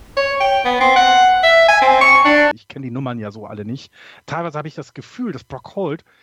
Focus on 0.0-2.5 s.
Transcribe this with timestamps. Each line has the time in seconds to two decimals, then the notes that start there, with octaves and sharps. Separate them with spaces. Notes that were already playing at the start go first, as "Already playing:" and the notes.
0.17 C#5
0.40 G5
0.65 B3
0.80 C4
0.96 F#5
1.43 E5
1.68 G#5
1.82 C4
2.01 C#6
2.25 D4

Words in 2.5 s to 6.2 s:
ich kenne die Nummern ja so alle nicht. Teilweise habe ich das Gefühl, dass Brock Holt